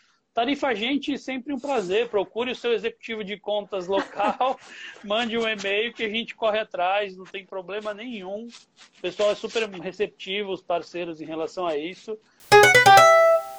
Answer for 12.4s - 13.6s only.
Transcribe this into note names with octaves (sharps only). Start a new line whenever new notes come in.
G#4
F#5
B4
G4
E5